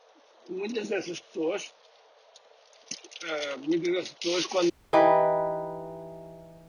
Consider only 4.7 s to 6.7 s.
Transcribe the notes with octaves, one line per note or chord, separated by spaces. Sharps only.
E3 D#4 G4 B4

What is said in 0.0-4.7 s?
muitas dessas pessoas, uh, muitas dessas pessoas, quando